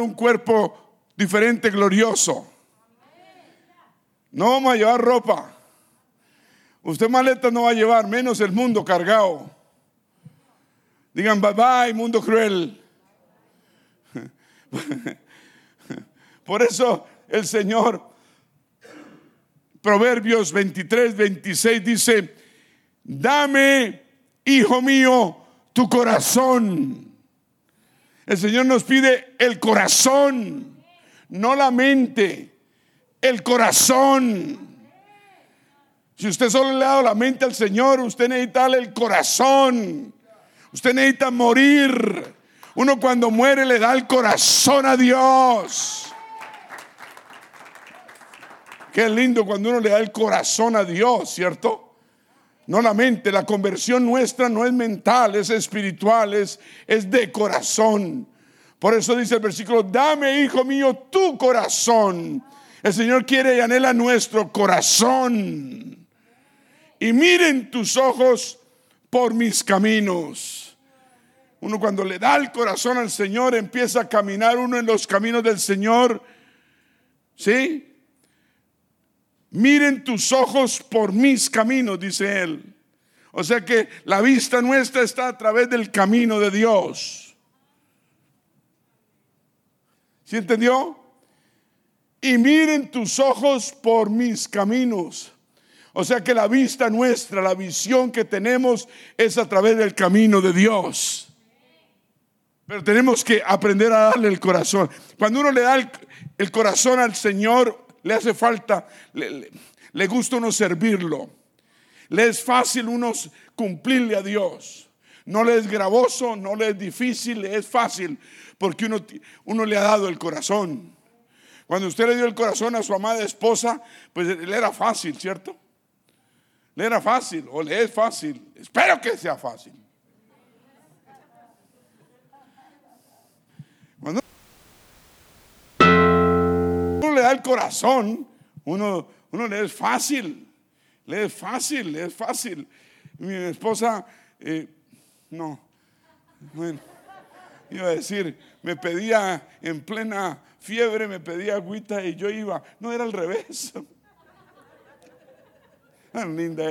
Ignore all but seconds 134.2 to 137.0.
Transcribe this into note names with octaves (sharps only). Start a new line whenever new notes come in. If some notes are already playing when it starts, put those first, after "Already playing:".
F2 E5